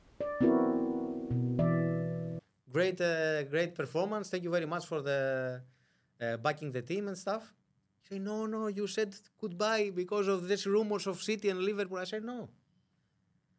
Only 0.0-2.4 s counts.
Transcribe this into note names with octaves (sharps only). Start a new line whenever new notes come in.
D5
B3 C4 E4 F#4 A#4
B2
E3 D5 E5